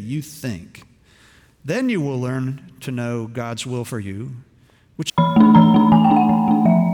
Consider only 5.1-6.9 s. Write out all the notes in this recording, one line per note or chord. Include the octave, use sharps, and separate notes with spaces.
E3 B5
A3 D4
E3 A#5
A3 D4
E3 G#5
G5
A3 D4
F#5
E3
A3 D4
F3 E5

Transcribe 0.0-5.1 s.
you think. Then you will learn to know God's will for you, which